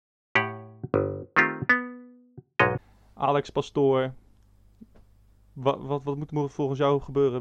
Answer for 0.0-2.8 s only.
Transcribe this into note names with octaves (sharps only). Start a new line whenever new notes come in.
A2 G4 C#5 F#5
G1
D#3 A3 C4 F4 G4
B3
B1 G#2 G#3 C#5 D#5